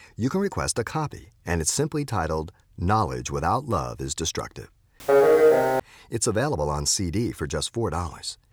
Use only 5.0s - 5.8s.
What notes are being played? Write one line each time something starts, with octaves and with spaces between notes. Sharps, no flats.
C#3
D#3
D#3
C3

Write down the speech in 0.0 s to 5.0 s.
you can request a copy, and it's simply titled Knowledge Without Love is Destructive.